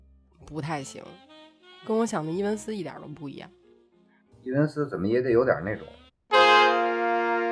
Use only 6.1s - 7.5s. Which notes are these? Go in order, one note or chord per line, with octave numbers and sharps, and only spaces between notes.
A#3 F4 G#4 C5